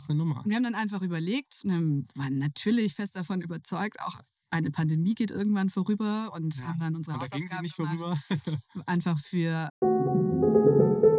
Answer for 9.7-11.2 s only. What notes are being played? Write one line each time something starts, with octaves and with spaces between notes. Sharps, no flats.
A3 F#4
C#3
F#4
F#3
F2
G#4
A3
G#4
C#3 A4
F#3 A4
A4